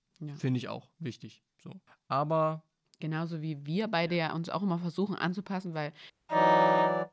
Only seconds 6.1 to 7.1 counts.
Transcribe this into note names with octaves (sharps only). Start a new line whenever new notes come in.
E3 F#3 D#4 D5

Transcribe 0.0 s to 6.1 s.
Finde ich auch wichtig. So. Aber Genauso wie wir beide ja uns auch immer versuchen anzupassen, weil